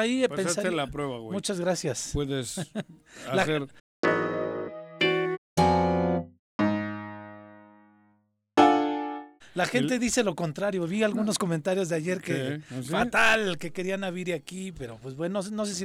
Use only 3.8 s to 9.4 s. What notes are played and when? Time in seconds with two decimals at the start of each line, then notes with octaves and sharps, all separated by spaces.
4.03 G#1 E3 F#3 B3 D#5
5.01 E3 F#4 C5 D5 A6
5.57 F2 F3 B3 F#4 D5 G#5
6.59 G#2
8.57 D4 F4 A4 F#5 G#5